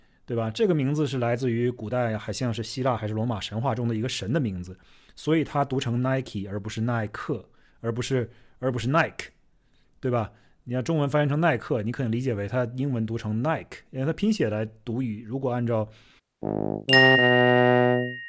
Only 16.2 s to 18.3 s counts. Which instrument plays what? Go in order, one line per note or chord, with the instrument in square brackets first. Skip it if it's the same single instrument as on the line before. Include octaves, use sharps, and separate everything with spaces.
[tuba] G#1
[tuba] C3 [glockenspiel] A#6 F7
[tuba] B2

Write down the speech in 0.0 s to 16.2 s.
对吧？这个名字是来自于古代，还像是希腊还是罗马神话中的一个神的名字，所以它读成 Nike 而不是耐克，而不是 而不是 Nike，对吧？你要中文翻译成耐克，你可能理解为它英文读成 Nike，因为它拼写来读语，如果按照